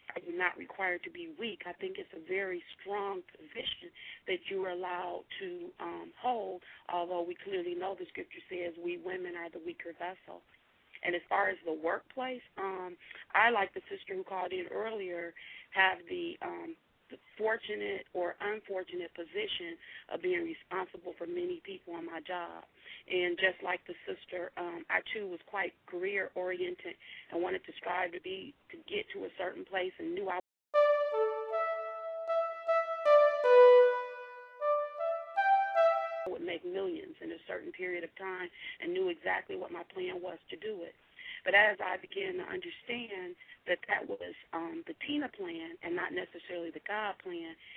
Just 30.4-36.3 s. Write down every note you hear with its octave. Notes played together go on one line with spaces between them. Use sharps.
D5
A4
E5
E5
E5
D5
B4
D5
E5
G5
E5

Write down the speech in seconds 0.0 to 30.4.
are you not required to be weak, I think it's a very strong position that you are allowed to um, hold, although we clearly know the scripture says we women are the weaker vessel. And as far as the workplace, um, I, like the sister who called in earlier, have the um, fortunate or unfortunate position of being responsible for many people on my job. And just like the sister, um, I too was quite career oriented and wanted to strive to be to get to a certain place and knew I